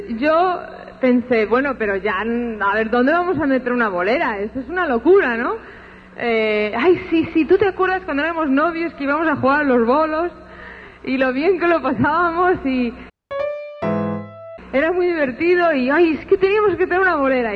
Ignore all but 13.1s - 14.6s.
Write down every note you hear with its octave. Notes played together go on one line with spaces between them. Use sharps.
C#5
D5
G#2 E3 E5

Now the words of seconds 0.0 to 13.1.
yo pensé, bueno, pero ya, a ver, ¿dónde vamos a meter una bolera? Eso es una locura, ¿no? Eh, ay, sí, sí, ¿tú te acuerdas cuando éramos novios que íbamos a jugar a los bolos? Y lo bien que lo pasábamos y